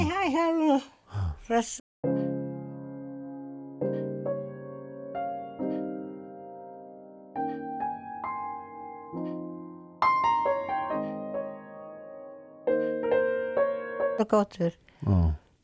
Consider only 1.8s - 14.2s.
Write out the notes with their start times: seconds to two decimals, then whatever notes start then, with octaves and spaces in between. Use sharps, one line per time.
2.04 C#3 F3 G#3 C#4 C5
3.81 C#3 G3 A#3 D#4 C5
4.26 C#5
5.15 F5
5.59 D#3 G3 C4 D#4
7.35 D#3 A#3 C#4 G5
7.80 G#5
8.24 C6
9.13 F3 C4 D#4
10.02 C6
10.24 A#5
10.45 C#5
10.69 G5
10.90 D#3 G#3 C4 D#5
11.34 C#5
12.67 D#3 A#3 D#4 C5
13.03 A#4
13.11 C5
13.57 C#5
14.00 C#5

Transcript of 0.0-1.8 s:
hæ, hæ, hress